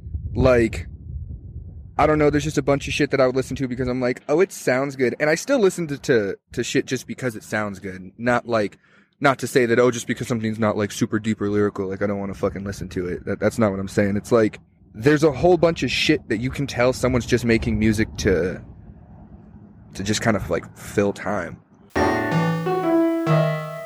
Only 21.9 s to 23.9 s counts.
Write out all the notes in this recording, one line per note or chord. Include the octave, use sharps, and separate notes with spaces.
E2 A2 D4 F#4 A#6
E3
F#4
E4
D#3 D#5 E5